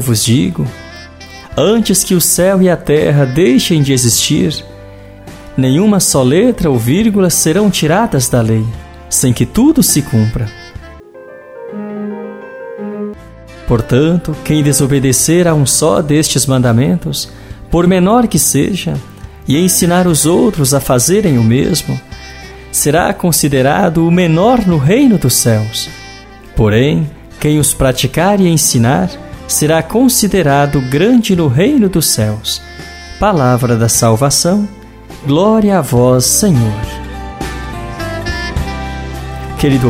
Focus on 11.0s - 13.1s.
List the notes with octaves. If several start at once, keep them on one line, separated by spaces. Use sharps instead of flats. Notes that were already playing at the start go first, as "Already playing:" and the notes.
Already playing: F4 G#4
C5
D5
C5
A#4
G#3 G#4
G#4
G4
A#4
C5
C5
A#4
G#3 G#4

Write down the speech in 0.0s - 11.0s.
vos digo: antes que o céu e a terra deixem de existir, nenhuma só letra ou vírgula serão tiradas da lei, sem que tudo se cumpra.